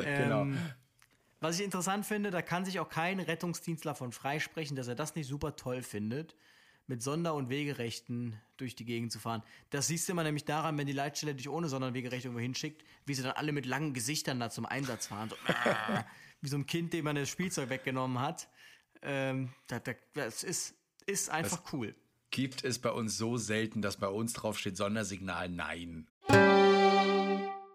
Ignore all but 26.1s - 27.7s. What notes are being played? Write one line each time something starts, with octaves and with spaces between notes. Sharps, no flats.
G3 C#4 G4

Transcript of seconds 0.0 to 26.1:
Genau. Ähm, was ich interessant finde, da kann sich auch kein Rettungsdienstler von freisprechen, dass er das nicht super toll findet, mit Sonder- und Wegerechten durch die Gegend zu fahren. Das siehst du immer nämlich daran, wenn die Leitstelle dich ohne Sonder- und Wegerecht irgendwo hinschickt, wie sie dann alle mit langen Gesichtern da zum Einsatz fahren. So, äh, wie so ein Kind, dem man das Spielzeug weggenommen hat. Ähm, das, das ist, ist einfach cool. Gibt es bei uns so selten, dass bei uns drauf steht Sondersignal Nein.